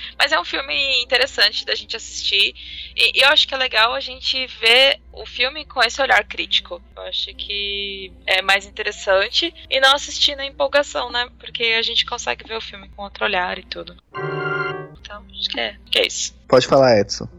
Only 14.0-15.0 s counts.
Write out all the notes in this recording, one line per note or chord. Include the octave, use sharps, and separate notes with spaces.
D3 D#3 F#4 G4 C#5 C6 F6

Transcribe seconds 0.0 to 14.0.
Mas é um filme interessante da gente assistir e, e eu acho que é legal a gente ver o filme com esse olhar crítico. Eu acho que é mais interessante e não assistir na empolgação, né? Porque a gente consegue ver o filme com outro olhar e tudo.